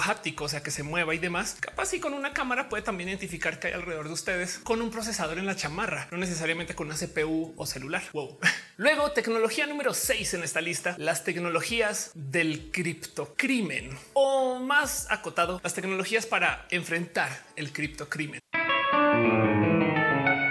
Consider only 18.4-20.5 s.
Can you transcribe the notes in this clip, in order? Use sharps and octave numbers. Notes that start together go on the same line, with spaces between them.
E4
C#5
D4
A#2
A2
G#2
E3
D#3
A4
C#3
F#5